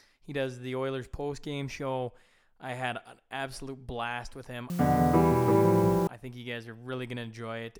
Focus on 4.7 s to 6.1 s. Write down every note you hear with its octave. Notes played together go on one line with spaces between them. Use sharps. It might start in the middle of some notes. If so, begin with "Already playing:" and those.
Already playing: F3
E2 B2 D3
E2
E2 E3 G3
B2
A2 E3 G3
F3
B1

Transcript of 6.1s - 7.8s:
I think you guys are really going to enjoy it.